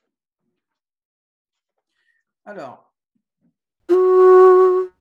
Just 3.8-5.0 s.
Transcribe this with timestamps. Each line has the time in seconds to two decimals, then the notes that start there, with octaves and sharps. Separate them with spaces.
3.89 F4
3.94 F#4